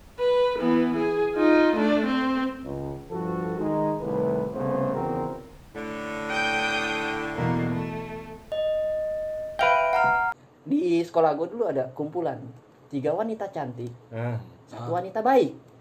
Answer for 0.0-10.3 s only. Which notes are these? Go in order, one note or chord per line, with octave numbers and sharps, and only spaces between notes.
B4
E3 B3
G#4
D#4 F4
A3 D4
C4
C#2
G2 F3 F#4 A4
D#3 G#3 D#4
C2 A2 D#3 B4
C2 A2 C#3 A3 B3 C5
G#1 E2 C#3 C4 F#4 A#4
A2 D3
G5 D#6 G6
E2 B2 A#3
A3
D#5
B4 E5 F5 G5 D7
F#5 A#5 F6